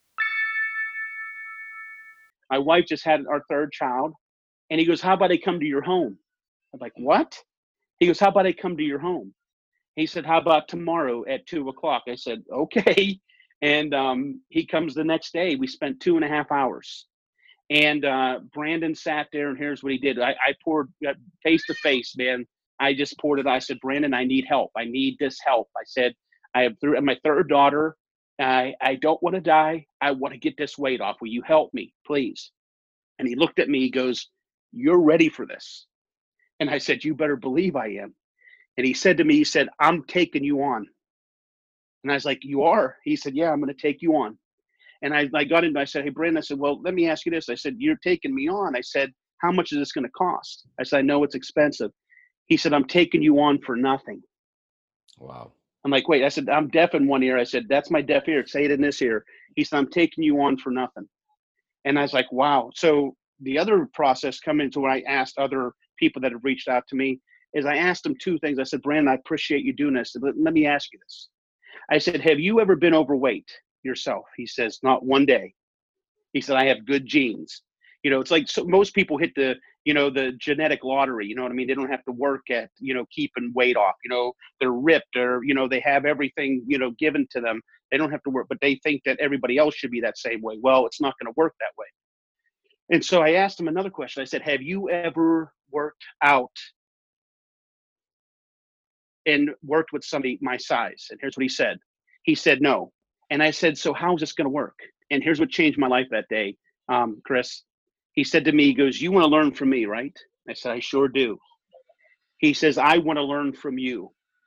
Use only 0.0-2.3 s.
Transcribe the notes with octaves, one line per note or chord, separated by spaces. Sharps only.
E6 A6 C#7